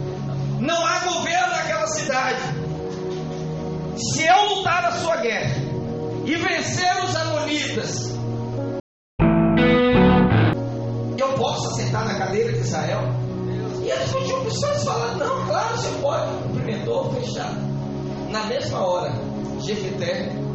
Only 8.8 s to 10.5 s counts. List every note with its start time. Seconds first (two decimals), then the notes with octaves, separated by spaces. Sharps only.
9.19 G1 E3 A3
9.58 B3
9.93 D#1 D2 F#3
10.31 F2 A2 D#3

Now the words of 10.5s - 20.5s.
eu posso sentar na cadeira de Israel? E eles não tinham opções de falar, não, claro, você pode. Cumprimentou, fechado. Na mesma hora, Jefité